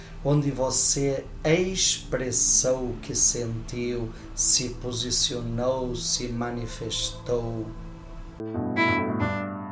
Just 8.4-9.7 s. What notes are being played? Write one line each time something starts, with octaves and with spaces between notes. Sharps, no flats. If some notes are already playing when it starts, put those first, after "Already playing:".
Already playing: A2
G2 B2
A2 E4
G2
A2
A2
G2 D4